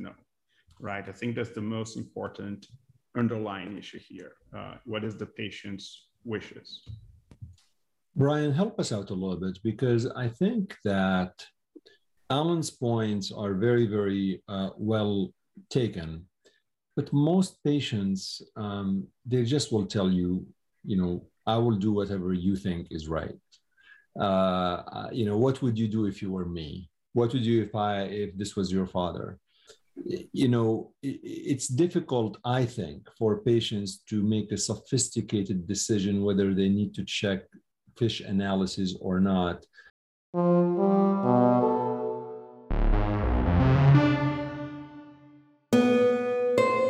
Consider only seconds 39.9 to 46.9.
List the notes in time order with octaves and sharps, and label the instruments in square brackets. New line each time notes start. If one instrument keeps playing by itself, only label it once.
[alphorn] F3
G3
B2
A4
[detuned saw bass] D1
G#2
B1
F2
C3
C#3
D4
[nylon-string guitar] B3
C5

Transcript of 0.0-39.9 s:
know, right? I think that's the most important underlying issue here. Uh, what is the patient's wishes? Brian, help us out a little bit because I think that Alan's points are very, very uh, well taken. But most patients, um, they just will tell you, you know, I will do whatever you think is right. Uh, you know, what would you do if you were me? What would you if I if this was your father? You know, it's difficult, I think, for patients to make a sophisticated decision whether they need to check fish analysis or not.